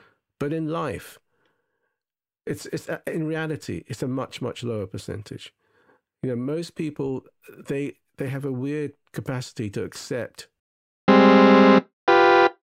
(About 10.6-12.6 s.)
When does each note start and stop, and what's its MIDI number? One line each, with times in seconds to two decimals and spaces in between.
11.08 11.78 55
11.08 11.78 56
11.08 11.78 60
12.08 12.47 65
12.08 12.47 67
12.08 12.47 71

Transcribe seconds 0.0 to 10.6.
But in life it's it's in reality it's a much much lower percentage. You know most people they they have a weird capacity to accept